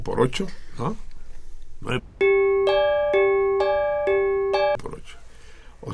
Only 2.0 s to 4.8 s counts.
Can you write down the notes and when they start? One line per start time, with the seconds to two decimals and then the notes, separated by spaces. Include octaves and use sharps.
2.21 G4
2.67 D5 G#5
3.13 G4
3.60 D5 G#5
4.07 G4
4.54 D5 G#5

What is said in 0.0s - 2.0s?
por 8, ¿no? 9